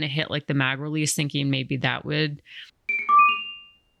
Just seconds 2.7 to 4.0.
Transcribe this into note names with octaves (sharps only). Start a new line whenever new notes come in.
D7
C#7
D6
D#7
F7